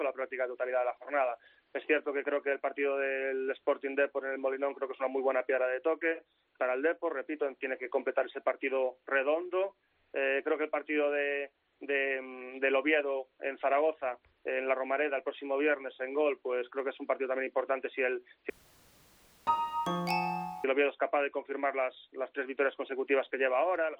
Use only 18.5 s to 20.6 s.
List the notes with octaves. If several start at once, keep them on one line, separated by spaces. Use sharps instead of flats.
A#5 D#6
F3 C#6
F#5 G#5 A5